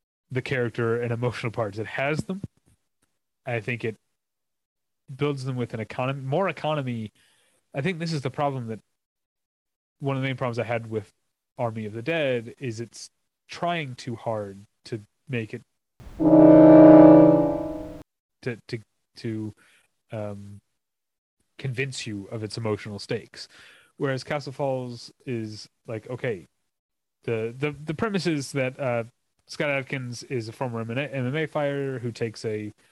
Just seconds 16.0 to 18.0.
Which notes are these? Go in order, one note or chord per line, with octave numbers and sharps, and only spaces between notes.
C#3 E3 D4 D#4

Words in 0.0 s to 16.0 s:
the character and emotional parts. It has them. I think it builds them with an economy, more economy. I think this is the problem that one of the main problems I had with Army of the Dead is it's trying too hard to make it